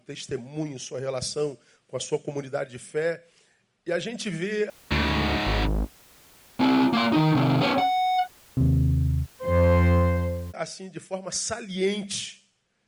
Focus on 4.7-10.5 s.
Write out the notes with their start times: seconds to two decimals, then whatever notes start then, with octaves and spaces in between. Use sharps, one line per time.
4.92 D2 G#2 C#3
5.47 G#1
6.60 C4 E4
6.93 A#3 C6
7.12 D#3 D#4
7.35 C3 D#3
7.60 B3 C#4
7.78 F#5
8.57 D#2 C3
9.45 F2 C5